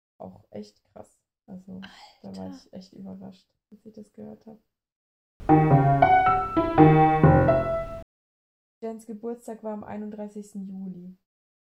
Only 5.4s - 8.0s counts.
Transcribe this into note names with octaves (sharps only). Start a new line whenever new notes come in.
D#3
C#3
F#5
E6
E4
D#3
F1
E5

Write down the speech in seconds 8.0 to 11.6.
Jens Geburtstag war am 31. Juli.